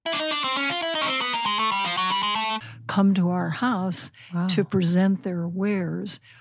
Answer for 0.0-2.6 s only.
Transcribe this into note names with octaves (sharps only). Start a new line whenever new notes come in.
E4
D4
D#4
D4
C4
C#4
F4
E4
D#4
C#4
C4
B3
A#3
G#3
A3
G3
F3
F#3
G3
G#3
A3